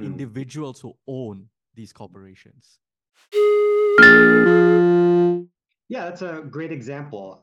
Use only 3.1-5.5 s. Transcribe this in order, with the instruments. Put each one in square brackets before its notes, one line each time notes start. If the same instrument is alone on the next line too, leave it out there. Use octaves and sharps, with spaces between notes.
[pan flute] G#4
[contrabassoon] A#1 [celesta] F6 A6
[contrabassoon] F3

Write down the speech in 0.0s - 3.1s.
individuals who own these corporations.